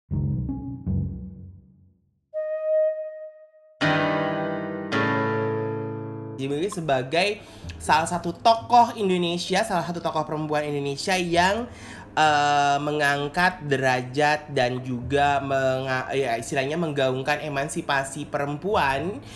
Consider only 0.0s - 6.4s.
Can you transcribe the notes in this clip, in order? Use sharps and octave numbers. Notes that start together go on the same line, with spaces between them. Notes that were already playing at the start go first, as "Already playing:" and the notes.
F#1 C#2 D#3
B1
C#4
F1 C#2 F#2
D#5
G2 D#3 E3
A2 C#3